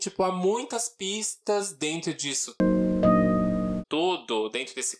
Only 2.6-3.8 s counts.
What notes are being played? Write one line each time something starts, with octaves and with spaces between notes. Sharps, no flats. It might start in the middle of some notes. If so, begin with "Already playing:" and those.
Already playing: F#3 A#3 D#4 C5
A#2 F#3 A#3 D4 D#5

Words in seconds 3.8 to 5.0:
tudo, dentro desse